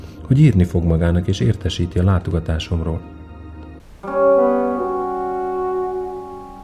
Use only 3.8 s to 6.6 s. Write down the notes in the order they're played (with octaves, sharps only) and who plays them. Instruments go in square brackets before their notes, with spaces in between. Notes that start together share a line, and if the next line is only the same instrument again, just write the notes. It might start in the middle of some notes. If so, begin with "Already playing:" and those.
[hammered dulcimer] G3 C#4
[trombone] B3
F#4